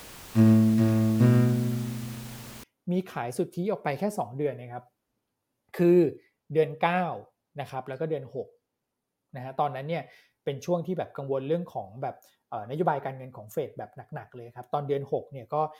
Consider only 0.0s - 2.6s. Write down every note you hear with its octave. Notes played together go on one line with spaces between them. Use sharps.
A2
A2
B2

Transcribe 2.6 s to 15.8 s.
มีขายสุทธิออกไปแค่ 2 เดือนนะครับ คือเดือน 9นะครับแล้วก็เดือน6 นะฮะตอนนั้นเนี่ยเป็นช่วงที่แบบกังวลเรื่องของแบบ นโยบายการเงินของเฟดแบบหนักๆเลยครับ ตอนเดือน6เนี่ยก็